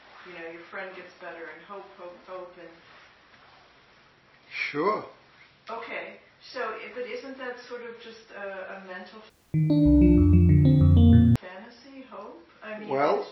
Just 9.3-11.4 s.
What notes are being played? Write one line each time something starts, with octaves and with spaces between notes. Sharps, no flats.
D#3
D4
C2
F3
F2
F3
D3
C4
F2
A#3
A#2